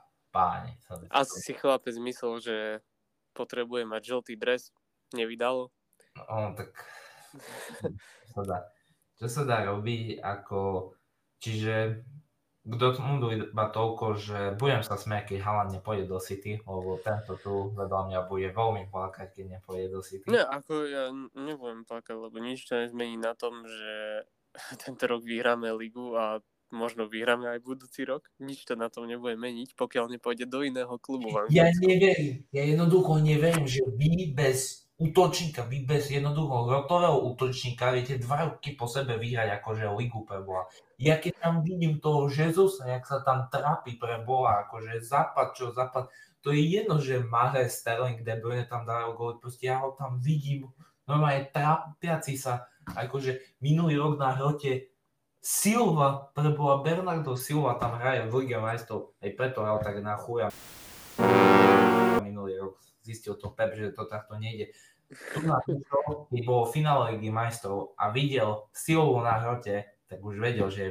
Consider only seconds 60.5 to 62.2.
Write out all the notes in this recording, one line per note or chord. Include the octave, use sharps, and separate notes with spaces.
G2 A#2 F#3 A#3